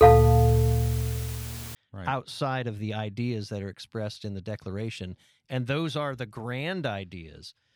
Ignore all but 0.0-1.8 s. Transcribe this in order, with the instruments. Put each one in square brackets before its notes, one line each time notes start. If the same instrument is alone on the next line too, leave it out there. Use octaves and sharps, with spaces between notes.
[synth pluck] D2 A#2 [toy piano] A4 F5 A5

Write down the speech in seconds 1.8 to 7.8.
Right. outside of the ideas that are expressed in the Declaration, and those are the grand ideas.